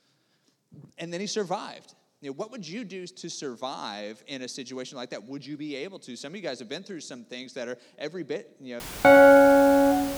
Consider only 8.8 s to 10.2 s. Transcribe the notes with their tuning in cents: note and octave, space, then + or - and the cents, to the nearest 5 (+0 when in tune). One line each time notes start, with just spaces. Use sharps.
C#4 +5 F#5 -5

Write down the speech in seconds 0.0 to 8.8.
And then he survived. You know, what would you do to survive in a situation like that? Would you be able to? Some of you guys have been through some things that are every bit, you know,